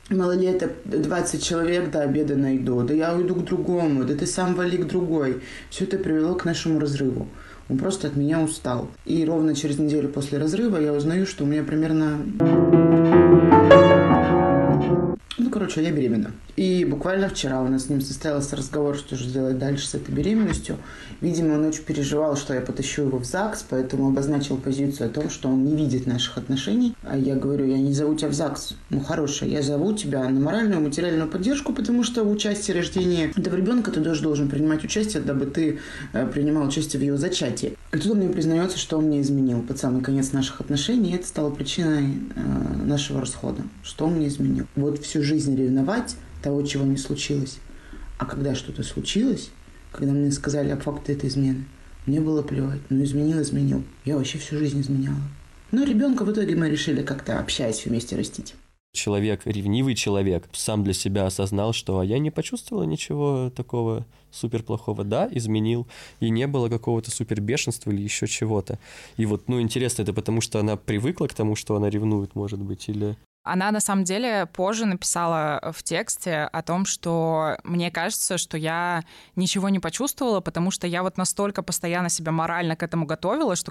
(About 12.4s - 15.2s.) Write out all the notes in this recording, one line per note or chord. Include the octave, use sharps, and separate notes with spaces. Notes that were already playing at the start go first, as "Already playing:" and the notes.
Already playing: C#3 E3
F2
E3
E3
F2
E3
G2 A4
F3 C#5
D3 C#5
E2
F3
C#3
D2
F3